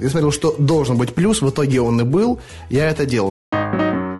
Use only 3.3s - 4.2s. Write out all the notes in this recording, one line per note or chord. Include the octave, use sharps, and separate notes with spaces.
G#1 D#4
F#3
D#4
F#2